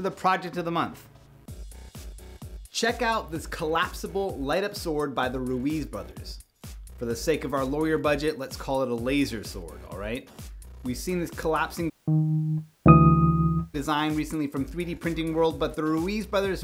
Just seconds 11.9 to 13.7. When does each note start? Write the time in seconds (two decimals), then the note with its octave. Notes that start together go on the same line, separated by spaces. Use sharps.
12.08 D#3
12.86 D2 E3 D#6